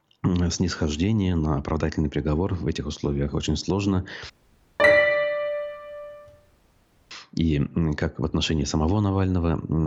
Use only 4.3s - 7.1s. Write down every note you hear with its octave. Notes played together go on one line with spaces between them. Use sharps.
D5 B6